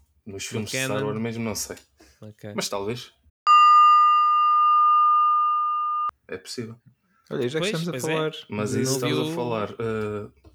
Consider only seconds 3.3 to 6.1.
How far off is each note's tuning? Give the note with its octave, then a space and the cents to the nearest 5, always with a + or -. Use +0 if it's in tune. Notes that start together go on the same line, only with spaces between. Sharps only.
D#6 -45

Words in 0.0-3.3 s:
nos filmes de Star Wars mesmo, não sei. Okay. Mas talvez,